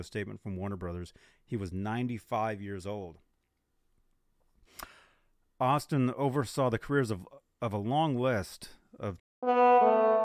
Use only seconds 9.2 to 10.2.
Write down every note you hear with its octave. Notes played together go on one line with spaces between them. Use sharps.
B3
A3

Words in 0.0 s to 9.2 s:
a statement from Warner Brothers, he was 95 years old. Ostin oversaw the careers of, of a long list of